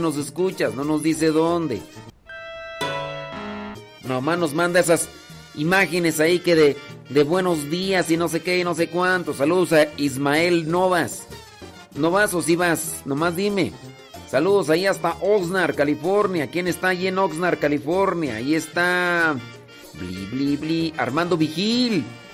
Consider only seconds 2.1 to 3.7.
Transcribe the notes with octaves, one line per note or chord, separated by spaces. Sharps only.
E5 G6
D3 B4 C#5
F2 G#3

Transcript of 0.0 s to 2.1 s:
nos escuchas? No nos dice dónde.